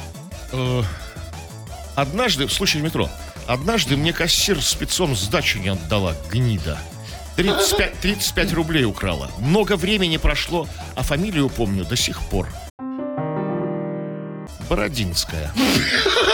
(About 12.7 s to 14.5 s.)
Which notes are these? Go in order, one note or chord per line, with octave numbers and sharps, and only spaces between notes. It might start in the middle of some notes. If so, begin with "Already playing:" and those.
C4
D4
D#3
G3
F3
G3